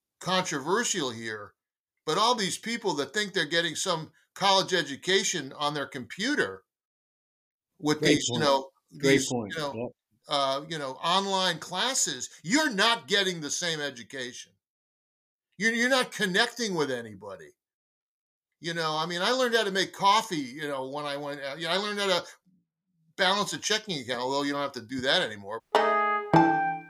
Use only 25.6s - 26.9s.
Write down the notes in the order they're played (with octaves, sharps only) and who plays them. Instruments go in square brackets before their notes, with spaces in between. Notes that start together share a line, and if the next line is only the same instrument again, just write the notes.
[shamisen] A3 D#4 [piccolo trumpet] G#4
[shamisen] D3 A5 [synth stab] E3 [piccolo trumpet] G5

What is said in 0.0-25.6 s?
controversial here, but all these people that think they're getting some college education on their computer with Great these, point. you know, Great these, point. you know, yep. uh, you know, online classes, you're not getting the same education. You're, you're not connecting with anybody. You know, I mean, I learned how to make coffee, you know, when I went, you know, I learned how to balance a checking account, although you don't have to do that anymore.